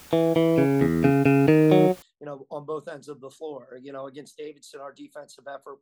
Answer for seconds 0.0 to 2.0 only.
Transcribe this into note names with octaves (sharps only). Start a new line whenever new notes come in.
E3
E3
C#3
E2
C#3
C#3
D#3
F#3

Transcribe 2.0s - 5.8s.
you know, on both ends of the floor, you know, against Davidson, our defensive effort